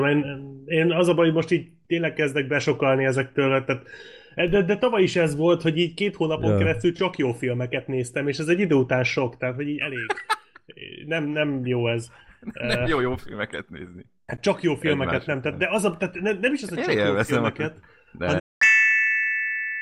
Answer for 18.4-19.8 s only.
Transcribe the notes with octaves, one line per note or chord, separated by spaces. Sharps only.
A6 B6 C#7 E7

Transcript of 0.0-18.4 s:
Én, én az a baj, hogy most így tényleg kezdek besokalni ezektől, tehát de, de tavaly is ez volt, hogy így két hónapon Ja. keresztül csak jó filmeket néztem, és ez egy idő után sok, tehát hogy így elég. Nem, nem jó ez. Nem Eh, jó, jó filmeket nézni. Hát csak jó filmeket Egymás nem, tehát, de az a, tehát nem, nem is az, hogy Én csak jó filmeket, De hanem,